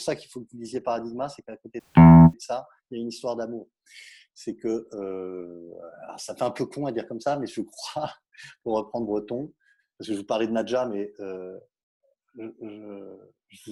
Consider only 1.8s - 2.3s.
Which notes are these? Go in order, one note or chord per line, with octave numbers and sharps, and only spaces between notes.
E2